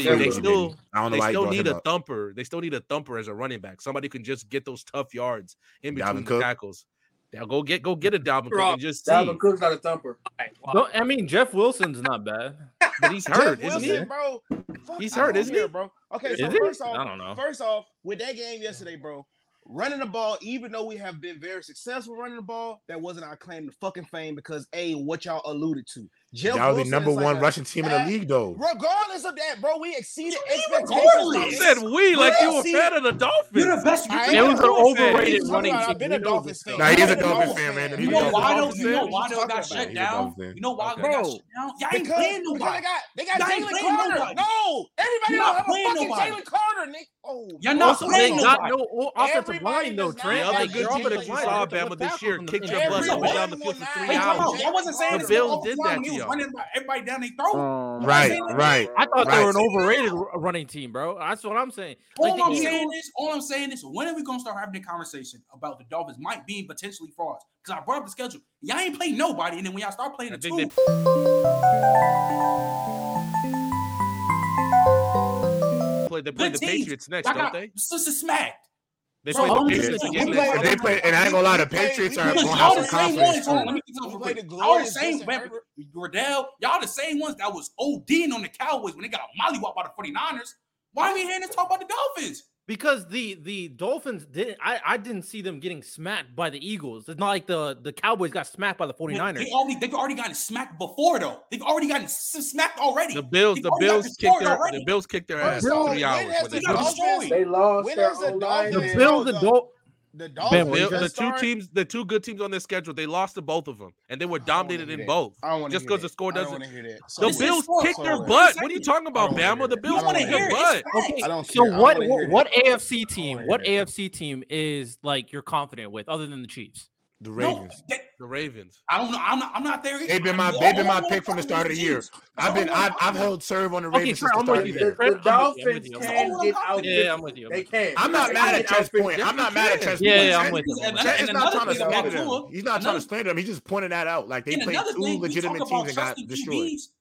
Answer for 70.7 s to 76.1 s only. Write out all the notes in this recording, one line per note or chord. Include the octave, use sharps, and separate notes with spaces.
C5
E3 D5
C5
D4
C5
C3 E5
F#5
A3
G5
A5
E3 B5
B5
D4 A5
A5
G5
C3
A3
E3 A5
A5
C4
A5
G2 B5
G3 B5
E3 C6
B5
C4 A5
F#5
G2 C5
G3 B4
E3 C5
D5
B3
E5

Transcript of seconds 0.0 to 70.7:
They still I don't they still need a thumper. They still need a thumper as a running back. Somebody can just get those tough yards in between the tackles. Now go get go get a Dalvin Cook and just see. Dalvin Cook's not a thumper. Right. I mean, Jeff Wilson's not bad, but he's hurt, isn't he? Bro, Fuck, he's hurt, isn't he, bro? Okay, so first off, I don't know. First off, with that game yesterday, bro, running the ball, even though we have been very successful running the ball, that wasn't our claim to fucking fame because a what y'all alluded to. Jim y'all the number one like Russian team in the league, though. Regardless of that, bro, we exceeded expectations. You said we like you were better than the Dolphins. You're the best. It was an overrated running team. I've been a Dolphins fan. Nah, he's a Dolphins fan, man. You know why don't you know why they got shut down? You know why they got shut down? Y'all ain't playing nobody. They got Jalen Carter. No, everybody don't have a fucking Jalen Carter, Nick. Oh, y'all not playing nobody. No offensive line though, Trent. Other good team that you saw Bama, this year kicked your butt, up and down the field for three hours. I wasn't saying the Bills did that to running everybody down their throat. Um, right, right. I thought right. they were an overrated running team, bro. That's what I'm saying. All like I'm Eagles... saying is, all I'm saying is, when are we gonna start having a conversation about the Dolphins might be potentially frauds? Because I brought up the schedule. Y'all ain't playing nobody, and then when y'all start playing, I the think two, they